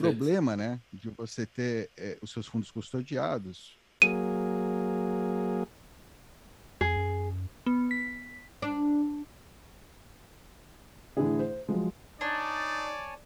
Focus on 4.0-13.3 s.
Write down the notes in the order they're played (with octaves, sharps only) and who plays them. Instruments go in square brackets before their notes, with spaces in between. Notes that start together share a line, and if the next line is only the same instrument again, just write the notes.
[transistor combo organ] F#3 A#3 G#4 [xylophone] D#7
[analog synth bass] F2 [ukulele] G#4
[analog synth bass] F#2
[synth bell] B3
B6
[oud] D4
[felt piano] A2 D3 E3 D4 E4 G#4
C5
F3 F#3 G#3
[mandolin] D4 [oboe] D#4 [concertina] C#5 G#5 A5 [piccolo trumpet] D5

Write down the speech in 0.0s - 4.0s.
O problema né, de você ter é, os seus fundos custodiados